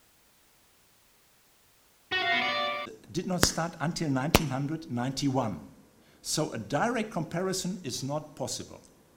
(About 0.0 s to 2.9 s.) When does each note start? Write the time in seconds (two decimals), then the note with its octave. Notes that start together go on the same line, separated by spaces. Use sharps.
2.12 F#4
2.22 F5
2.32 B3
2.42 D5